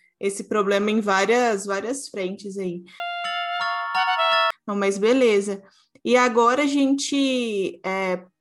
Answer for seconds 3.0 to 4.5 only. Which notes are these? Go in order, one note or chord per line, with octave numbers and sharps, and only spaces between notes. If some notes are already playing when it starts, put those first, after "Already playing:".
Already playing: F5
E6 A6 C#7 F#7
A#5 C#6 F6 A6
F#5 A#5 C#6 F6 A6
F#5
E5
A#5 C#6 F6 A6